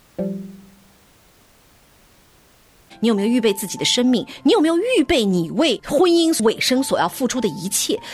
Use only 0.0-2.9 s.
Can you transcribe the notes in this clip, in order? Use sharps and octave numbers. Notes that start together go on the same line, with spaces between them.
F3 G3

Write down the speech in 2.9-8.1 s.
你有没有预备自己的生命？你有没有预备你为婚姻尾声所要付出的一切？